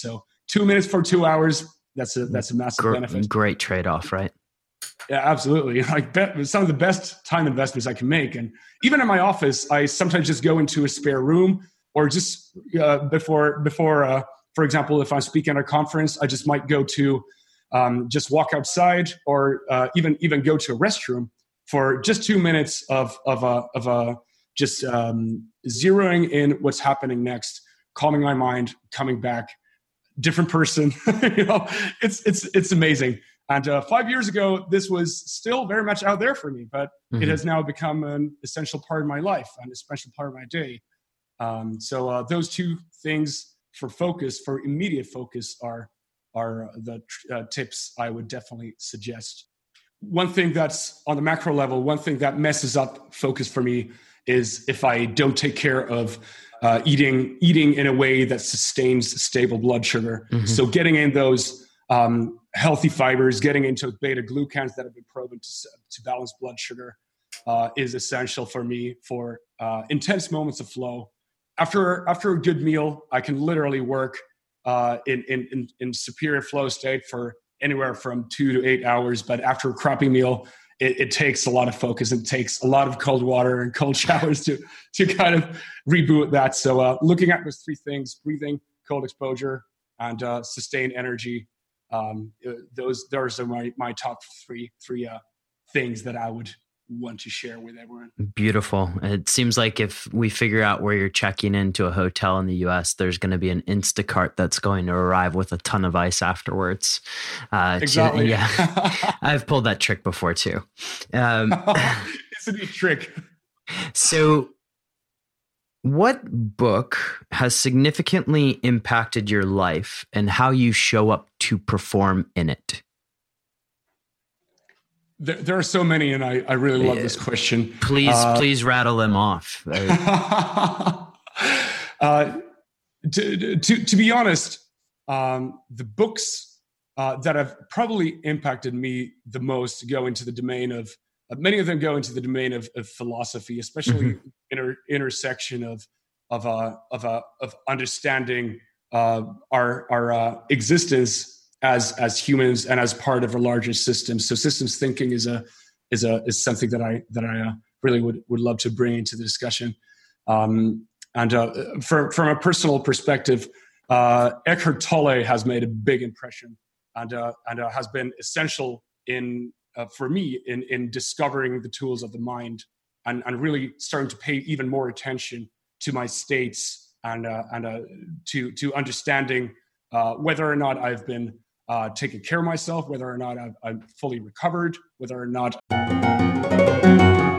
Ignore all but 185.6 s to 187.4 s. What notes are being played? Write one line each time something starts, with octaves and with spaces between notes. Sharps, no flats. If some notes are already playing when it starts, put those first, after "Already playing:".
A#2 F#5
F3 C4
A#2 F#5
F3 C4
C3
C#5
F#3 C4 D#5
C#5
C3 C5
F#3 C4 F#4
F#2 F#4
C#3 F3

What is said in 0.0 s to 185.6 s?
So two minutes for two hours, that's a, that's a massive Gr- benefit. Great trade-off, right? Yeah, absolutely. Like some of the best time investments I can make. And even in my office, I sometimes just go into a spare room or just uh, before, before uh, for example, if I'm speaking at a conference, I just might go to um, just walk outside or uh, even, even go to a restroom for just two minutes of of a of a just um, zeroing in what's happening next, calming my mind, coming back, different person. you know, it's it's it's amazing. And uh, five years ago, this was still very much out there for me, but mm-hmm. it has now become an essential part of my life, an essential part of my day. Um, so uh, those two things for focus, for immediate focus, are are the uh, tips I would definitely suggest. One thing that's on the macro level, one thing that messes up focus for me is if I don't take care of uh, eating eating in a way that sustains stable blood sugar. Mm-hmm. So getting in those um, healthy fibers, getting into beta glucans that have been proven to, to balance blood sugar uh, is essential for me for uh, intense moments of flow. After after a good meal, I can literally work uh, in, in in superior flow state for anywhere from two to eight hours. But after a crappy meal, it, it, takes a lot of focus. It takes a lot of cold water and cold showers to to kind of reboot that. So, uh, looking at those three things: breathing, cold exposure, and uh, sustained energy. Um, uh, those those are my my top three three uh, things that I would want to share with everyone. Beautiful. It seems like if we figure out where you're checking into a hotel in the US, there's going to be an Instacart that's going to arrive with a ton of ice afterwards. Uh, exactly. To, yeah. I've pulled that trick before too. Um, it's a neat trick. So, what book has significantly impacted your life and how you show up to perform in it? There, there, are so many, and I, I really love this question. Please, uh, please rattle them off. uh, to, to, to be honest, um, the books uh, that have probably impacted me the most go into the domain of uh, many of them go into the domain of, of philosophy, especially mm-hmm. inter, intersection of of uh, of uh, of understanding uh, our our existence as as humans and as part of a larger system. So systems thinking is a is a is something that I that I uh, really would would love to bring into the discussion. Um, and uh, from from a personal perspective, uh, Eckhart Tolle has made a big impression and uh, and uh, has been essential in uh, for me in in discovering the tools of the mind and and really starting to pay even more attention to my states and and to to understanding whether or not I've been uh, taking care of myself, whether or not I've, I'm fully recovered, whether or not